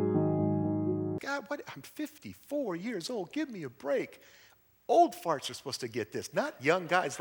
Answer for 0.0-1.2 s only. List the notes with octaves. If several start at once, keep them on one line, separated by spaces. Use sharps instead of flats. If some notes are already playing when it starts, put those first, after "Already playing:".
Already playing: G#2 F#3 G#4
D#3
G#2
D#3
F#3